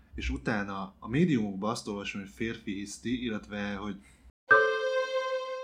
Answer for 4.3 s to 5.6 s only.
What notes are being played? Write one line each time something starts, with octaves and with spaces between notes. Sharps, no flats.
A4 C5 C#5 C6 D6 G6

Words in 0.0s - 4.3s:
és utána a médiumokban azt olvasom, hogy férfi hiszti, illetve hogy